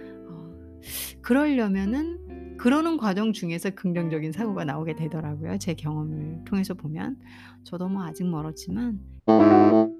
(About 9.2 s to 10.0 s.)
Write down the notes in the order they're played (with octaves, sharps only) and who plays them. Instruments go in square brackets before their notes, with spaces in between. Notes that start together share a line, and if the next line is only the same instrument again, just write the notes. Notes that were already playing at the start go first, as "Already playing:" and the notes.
[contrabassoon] A2
[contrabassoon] G#2 [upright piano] E4
[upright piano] F#4
E4
[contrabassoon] A2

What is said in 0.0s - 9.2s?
어 그러려면은 그러는 과정 중에서 긍정적인 사고가 나오게 되더라고요. 제 경험을 통해서 보면. 저도 뭐 아직 멀었지만